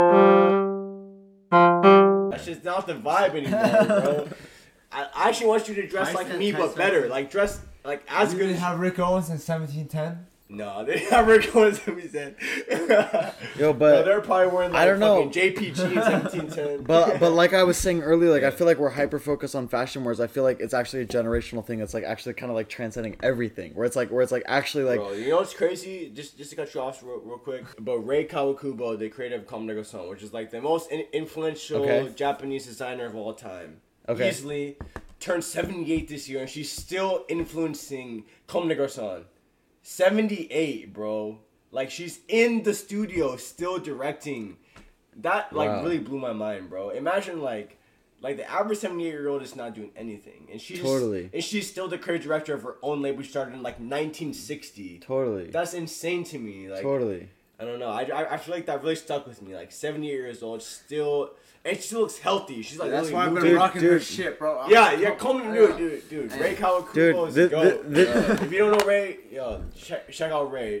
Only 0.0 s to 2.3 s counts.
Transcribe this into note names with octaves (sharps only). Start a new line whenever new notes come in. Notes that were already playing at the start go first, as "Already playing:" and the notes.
Already playing: F3
G3
F3
G3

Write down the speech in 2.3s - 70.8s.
that's just not the vibe anymore, bro. I I actually want you to dress Tights like me, but better. Like dress like as You good didn't as have Rick Owens in 1710. No, they never going to be said. yo, no, but they're probably wearing like I don't know. fucking JPG in 1710. but but like I was saying earlier, like I feel like we're hyper focused on fashion, whereas I feel like it's actually a generational thing. It's like actually kind of like transcending everything. Where it's like where it's like actually like Bro, you know what's crazy? Just just to cut you off real, real quick. But Rei Kawakubo, the creator of Comme des Garçons, which is like the most in- influential Okay. Japanese designer of all time. Okay. Easily turned 78 this year, and she's still influencing Comme des Garçons. 78, bro. Like she's in the studio still directing. That like Wow. really blew my mind, bro. Imagine like like the average 78 year old is not doing anything. And she's Totally. and she's still the creative director of her own label which started in like 1960. totally, That's insane to me. Like totally. I don't know. I, I, I feel like that really stuck with me. Like 70 years old, still and she looks healthy. She's like That's really why I've been moving. Dude, rocking dude. her shit, bro. Yeah, yeah, come to dude, dude, dude. Rei Kawakubo Dude, is the- the goat. the- the- if you don't know Rei, yo, check, check out Rei.